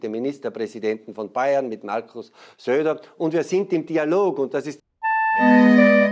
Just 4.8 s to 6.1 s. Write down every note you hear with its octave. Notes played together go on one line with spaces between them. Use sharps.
A5
G#3 B3 D#5
D5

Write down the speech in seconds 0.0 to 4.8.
dem Ministerpräsidenten von Bayern, mit Markus Söder. Und wir sind im Dialog und das ist